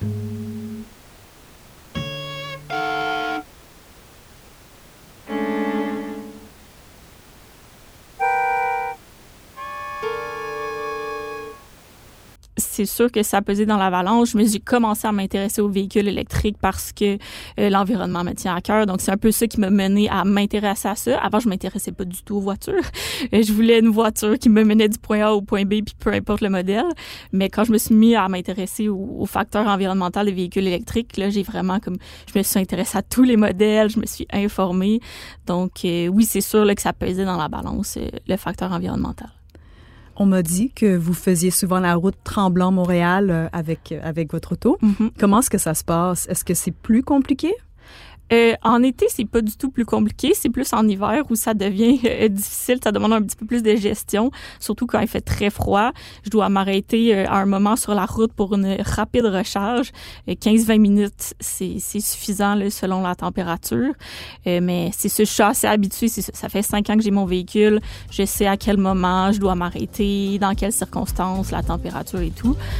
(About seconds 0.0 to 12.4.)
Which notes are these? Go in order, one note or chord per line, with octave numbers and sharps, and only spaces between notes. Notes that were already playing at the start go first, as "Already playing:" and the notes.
G#2 A3
D3 D4 C#5
D#4 A4 F5 F#5 F6
G#3 A3 C#4 D4
A#4 B4 G5
D5 G#5 C#6
D3 A4 A#4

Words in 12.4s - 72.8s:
C'est sûr que ça pesé dans l'avalanche, mais j'ai commencé à m'intéresser aux véhicules électriques parce que euh, l'environnement me tient à cœur. Donc, c'est un peu ça qui m'a mené à m'intéresser à ça. Avant, je m'intéressais pas du tout aux voitures. Euh, je voulais une voiture qui me menait du point A au point B, puis peu importe le modèle. Mais quand je me suis mis à m'intéresser aux, aux, facteurs environnementaux des véhicules électriques, là, j'ai vraiment comme, je me suis intéressée à tous les modèles, je me suis informée. Donc, euh, oui, c'est sûr là, que ça pesait dans la balance, euh, le facteur environnemental. On m'a dit que vous faisiez souvent la route Tremblant-Montréal euh, avec, avec votre auto. Mm -hmm. Comment est-ce que ça se passe? Est-ce que c'est plus compliqué? Euh, en été, c'est pas du tout plus compliqué. C'est plus en hiver où ça devient euh, difficile. Ça demande un petit peu plus de gestion, surtout quand il fait très froid. Je dois m'arrêter euh, à un moment sur la route pour une rapide recharge. 15-20 minutes, c'est suffisant selon la température. Mais c'est ce, je suis assez habituée. Ça fait cinq ans que j'ai mon véhicule. Je sais à quel moment je dois m'arrêter, dans quelles circonstances, la température et tout.